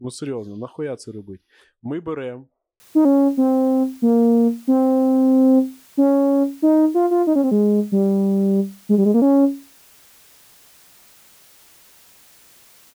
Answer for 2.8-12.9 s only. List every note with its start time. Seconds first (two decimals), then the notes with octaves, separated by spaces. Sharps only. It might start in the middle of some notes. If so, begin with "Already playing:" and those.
2.95 D#4
3.05 C#4
3.37 C4
4.02 A#3
4.68 C4
5.97 C#4
6.62 D#4
6.95 F4
7.11 F4
7.27 D#4
7.36 C#4
7.44 C4
7.51 G#3
7.92 G3
8.89 G#3
8.98 G3
9.05 G#3
9.14 A#3
9.22 C#4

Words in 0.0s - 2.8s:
Ну серйозно, нахуя це робити? Ми беремо